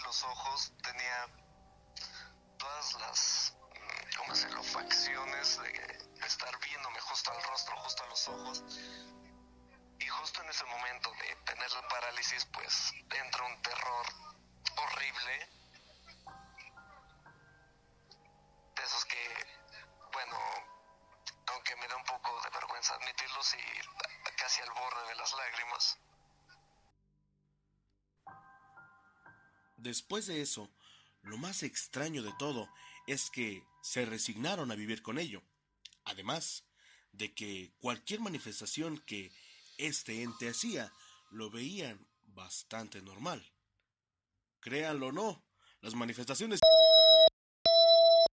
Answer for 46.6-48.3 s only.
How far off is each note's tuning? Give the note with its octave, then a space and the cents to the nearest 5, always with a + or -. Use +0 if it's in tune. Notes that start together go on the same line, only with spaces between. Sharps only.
E5 -40
E5 +15